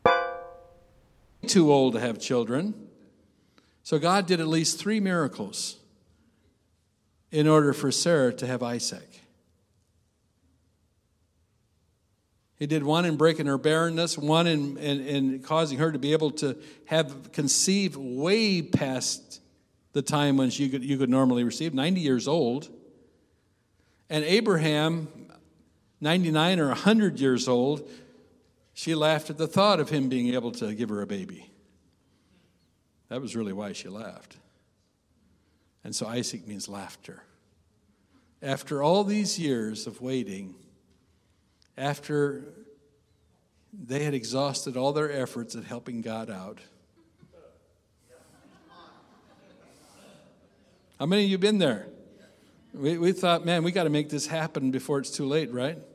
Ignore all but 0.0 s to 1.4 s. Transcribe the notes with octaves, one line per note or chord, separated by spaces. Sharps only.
B4 C5 F5 G#5 D6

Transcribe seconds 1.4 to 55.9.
too old to have children. So God did at least three miracles in order for Sarah to have Isaac. He did one in breaking her barrenness, one in, in, in, causing her to be able to have conceive way past the time when she could, you could normally receive, 90 years old. And Abraham, 99 or 100 years old, she laughed at the thought of him being able to give her a baby. That was really why she laughed. And so Isaac means laughter. After all these years of waiting, after they had exhausted all their efforts at helping God out, how many of you been there? We, we thought, man, we got to make this happen before it's too late, right?